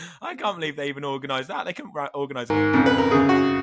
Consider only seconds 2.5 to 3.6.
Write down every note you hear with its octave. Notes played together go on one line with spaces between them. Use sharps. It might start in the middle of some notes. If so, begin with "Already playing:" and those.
Already playing: G#2 D#3 A#4
F2 C#3
B4
A#4
F#2 C#3 G#4
F#4